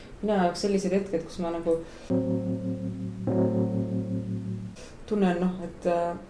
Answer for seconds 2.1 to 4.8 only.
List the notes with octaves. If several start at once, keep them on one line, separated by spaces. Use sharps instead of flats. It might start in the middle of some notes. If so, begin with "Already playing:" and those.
Already playing: A2 F#3 C4
A2 F#3 C4